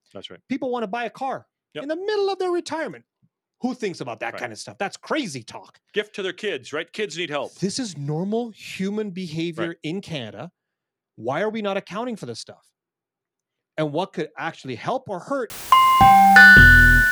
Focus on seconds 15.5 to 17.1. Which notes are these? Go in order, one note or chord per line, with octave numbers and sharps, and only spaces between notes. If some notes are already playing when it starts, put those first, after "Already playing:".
C6
G3 G5
F#6 A6
E1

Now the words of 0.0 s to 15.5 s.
That's right. People want to buy a car Yep. in the middle of their retirement. Who thinks about that Right. kind of stuff? That's crazy talk. Gift to their kids, right? Kids need help. This is normal human behavior in Canada. Why are we not accounting for this stuff? And what could actually help or hurt?